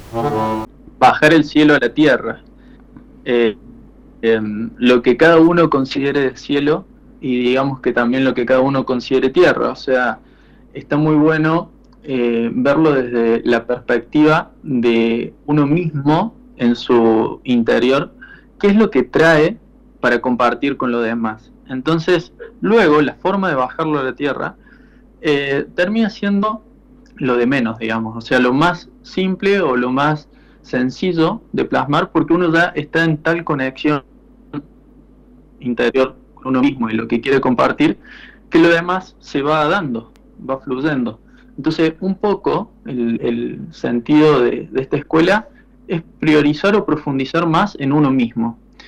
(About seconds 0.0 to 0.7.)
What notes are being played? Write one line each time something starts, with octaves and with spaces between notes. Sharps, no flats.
A#2
D3
A2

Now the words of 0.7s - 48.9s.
bajar el cielo a la tierra. Eh, em, lo que cada uno considere cielo y digamos que también lo que cada uno considere tierra. O sea, está muy bueno eh, verlo desde la perspectiva de uno mismo en su interior, qué es lo que trae para compartir con los demás. Entonces, luego la forma de bajarlo a la tierra eh, termina siendo lo de menos, digamos, o sea, lo más simple o lo más sencillo de plasmar porque uno ya está en tal conexión interior con uno mismo y lo que quiere compartir que lo demás se va dando, va fluyendo. Entonces, un poco el, sentido de esta escuela es priorizar o profundizar más en uno mismo.